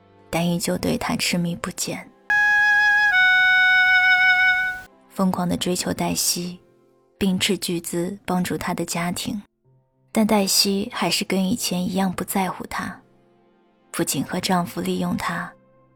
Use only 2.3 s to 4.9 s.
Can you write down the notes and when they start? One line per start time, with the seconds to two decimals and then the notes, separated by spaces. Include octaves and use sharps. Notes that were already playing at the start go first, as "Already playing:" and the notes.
Already playing: G#5
3.12 F#5